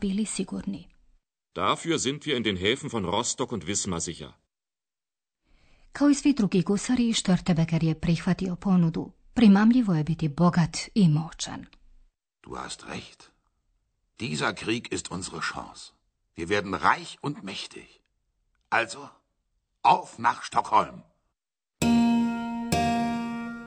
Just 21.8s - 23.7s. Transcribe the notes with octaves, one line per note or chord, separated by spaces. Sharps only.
A#3
A#3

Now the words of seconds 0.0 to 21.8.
bili sigurni. Dafür sind wir in den Häfen von Rostock und Wismar sicher. Kao i svi drugi gusari, Störtebeker je prihvatio ponudu. Primamljivo je biti bogat i moćan. Du hast recht. Dieser Krieg ist unsere Chance. Wir werden reich und mächtig. Also, auf nach Stockholm!